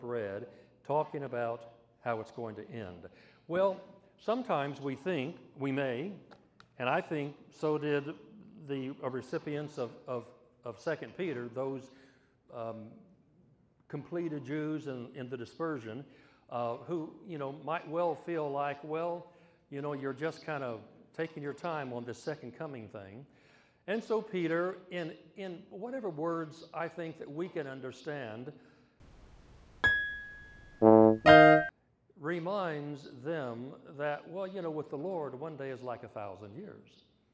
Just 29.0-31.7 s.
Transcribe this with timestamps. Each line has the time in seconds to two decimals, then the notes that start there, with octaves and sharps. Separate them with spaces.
29.84 G#6
30.82 A2
31.26 D#3 D#5 F5 G6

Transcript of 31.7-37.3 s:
reminds them that, well, you know, with the Lord, one day is like a thousand years.